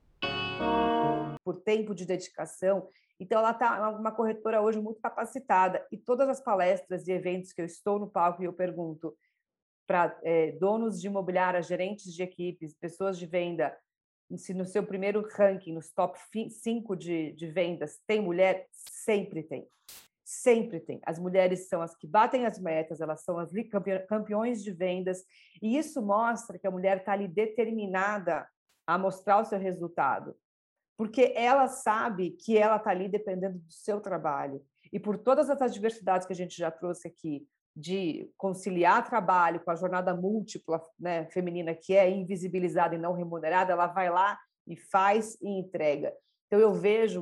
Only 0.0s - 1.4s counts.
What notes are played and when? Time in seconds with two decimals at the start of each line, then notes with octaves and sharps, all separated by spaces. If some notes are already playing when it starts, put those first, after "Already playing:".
0.23 D1 C#3 F#4
0.60 C2 A#3 D#4
1.03 D3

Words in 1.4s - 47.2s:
por tempo de dedicação. Então, ela está uma corretora hoje muito capacitada. E todas as palestras e eventos que eu estou no palco e eu pergunto para é, donos de imobiliária, gerentes de equipes, pessoas de venda, se no seu primeiro ranking, nos top 5 de, de vendas, tem mulher, sempre tem. Sempre tem. As mulheres são as que batem as metas, elas são as campeões de vendas, e isso mostra que a mulher está ali determinada a mostrar o seu resultado, porque ela sabe que ela está ali dependendo do seu trabalho. E por todas as adversidades que a gente já trouxe aqui, de conciliar trabalho com a jornada múltipla né, feminina, que é invisibilizada e não remunerada, ela vai lá e faz e entrega. Então, eu vejo,